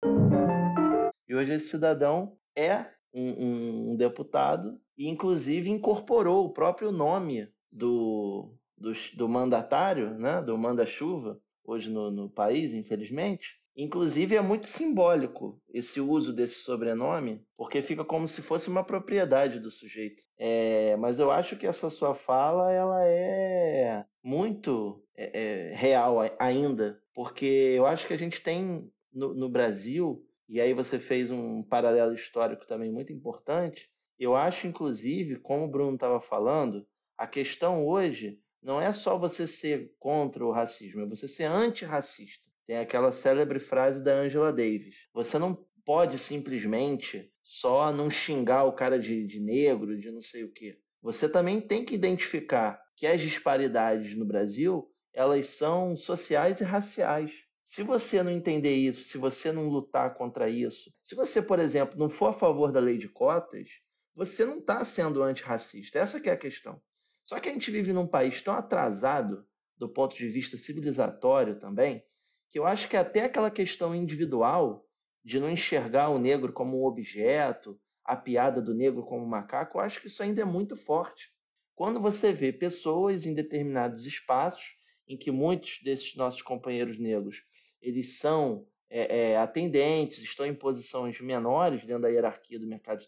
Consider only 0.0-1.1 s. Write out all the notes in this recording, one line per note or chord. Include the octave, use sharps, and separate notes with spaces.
G#3 C#4 A#4
A2 C#3 E3 F#3 G#3
D4 G4 C#5 F5
F3 A5
D#4 F4 E5 E6
G4 A4 F5